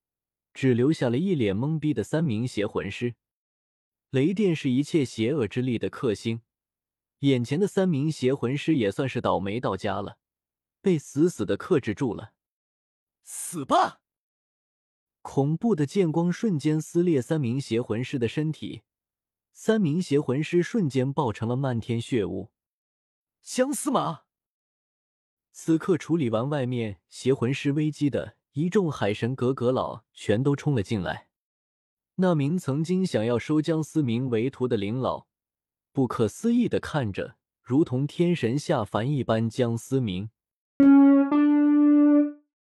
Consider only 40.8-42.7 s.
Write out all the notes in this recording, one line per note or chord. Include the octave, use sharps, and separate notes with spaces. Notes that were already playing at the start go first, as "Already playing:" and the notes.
Already playing: C#4
D4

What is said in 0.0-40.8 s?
只留下了一脸懵逼的三名邪魂师。雷电是一切邪恶之力的克星，眼前的三名邪魂师也算是倒霉到家了，被死死的克制住了。死吧！恐怖的剑光瞬间撕裂三名邪魂师的身体，三名邪魂师瞬间爆成了漫天血雾。姜司马此刻处理完外面邪魂师危机的一众海神阁阁老，全都冲了进来。那名曾经想要收姜思明为徒的灵老，不可思议的看着如同天神下凡一般姜思明，